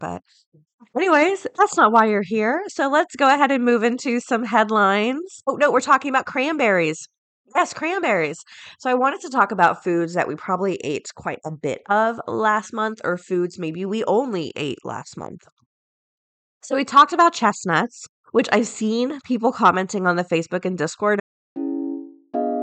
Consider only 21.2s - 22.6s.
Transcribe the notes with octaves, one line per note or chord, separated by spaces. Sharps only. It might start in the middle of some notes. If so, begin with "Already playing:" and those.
C#4 E4 G#4
B3 D4 F4 G#4 D#5 F5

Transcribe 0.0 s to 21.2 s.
But, anyways, that's not why you're here. So let's go ahead and move into some headlines. Oh, no, we're talking about cranberries. Yes, cranberries. So I wanted to talk about foods that we probably ate quite a bit of last month, or foods maybe we only ate last month. So we talked about chestnuts, which I've seen people commenting on the Facebook and Discord